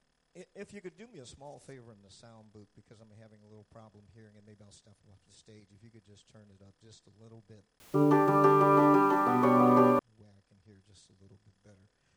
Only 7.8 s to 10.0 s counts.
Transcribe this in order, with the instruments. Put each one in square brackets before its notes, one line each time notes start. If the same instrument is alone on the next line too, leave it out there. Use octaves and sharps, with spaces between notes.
[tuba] D3 [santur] G3
[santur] D4 G4
[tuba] D3 [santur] G3
[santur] D4 G4
G3
D4 G4
G3
D4 G4
[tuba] B2 [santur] B3
[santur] D4 G4 C#5
B3
D4 G4 C#5